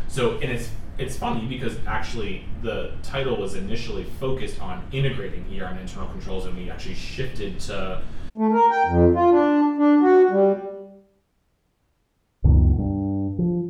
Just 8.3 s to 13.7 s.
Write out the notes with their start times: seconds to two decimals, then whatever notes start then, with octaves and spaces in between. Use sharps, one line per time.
8.38 A3
8.53 A#4
8.71 G5
8.86 F2
9.15 F4
9.31 D4
9.78 D4
10.01 F#4
10.31 G3
12.44 C#2 F#2 B2 D#3
12.78 G2
13.39 F3